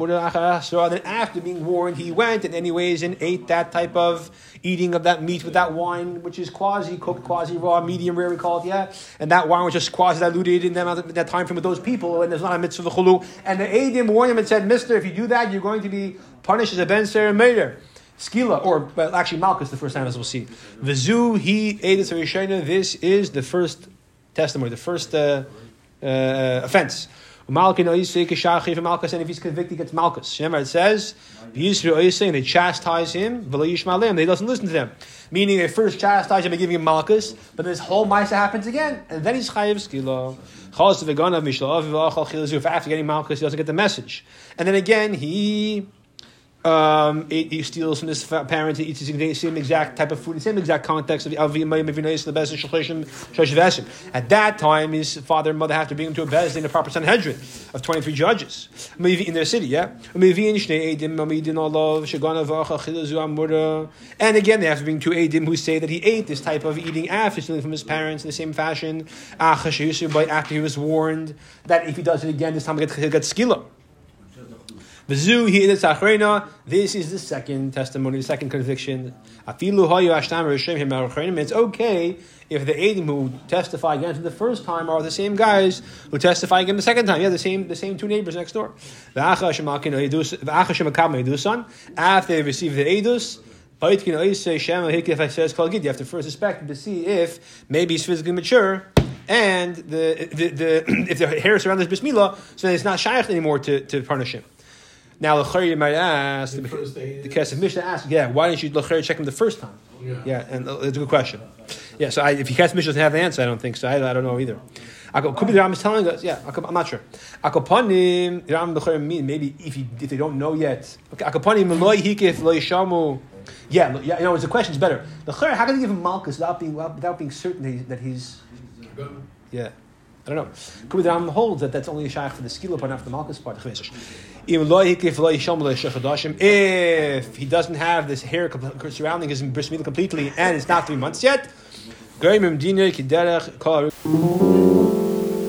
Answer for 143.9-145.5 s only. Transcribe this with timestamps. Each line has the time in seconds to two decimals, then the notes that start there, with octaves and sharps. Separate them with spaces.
144.05 D#3
144.13 E3
144.22 F3
144.31 F#3
144.40 F#2 F3 G3
144.77 A3